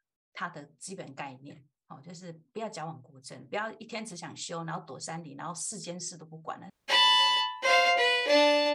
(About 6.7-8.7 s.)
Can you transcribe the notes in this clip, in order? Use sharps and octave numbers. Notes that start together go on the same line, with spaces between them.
A5 B5
C5 F5
B4
D4 A5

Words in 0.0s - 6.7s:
他的基本概念哦，就是不要矫枉过正，不要一天只想修，然后躲山里，然后世间事都不管了。